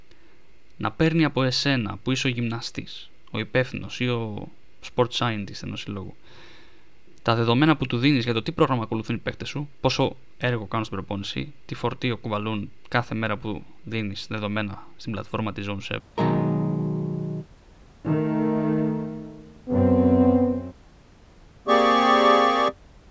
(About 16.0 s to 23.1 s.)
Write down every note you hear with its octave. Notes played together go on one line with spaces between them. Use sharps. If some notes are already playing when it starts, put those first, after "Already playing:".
B2 D#3 F#3 G#3 A#4
D#3 A3
F#2 B3 C4
A#3 C4 G4 G#4 D5 C#6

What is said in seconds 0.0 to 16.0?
να παίρνει από εσένα που είσαι ο γυμναστής, ο υπεύθυνος ή ο sport scientist ενός συλλόγου, τα δεδομένα που του δίνεις για το τι πρόγραμμα ακολουθούν οι παίκτες σου, πόσο έργο κάνουν στην προπόνηση, τι φορτίο κουβαλούν κάθε μέρα που δίνεις δεδομένα στην πλατφόρμα της Zone